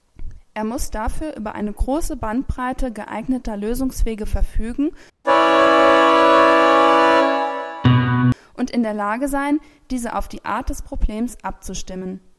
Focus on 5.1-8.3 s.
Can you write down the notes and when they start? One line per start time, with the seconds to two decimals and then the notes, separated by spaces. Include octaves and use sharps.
5.27 C#4 E4 B4 C#5 D5
7.85 B2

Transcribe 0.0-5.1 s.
Er muss dafür über eine große Bandbreite geeigneter Lösungswege verfügen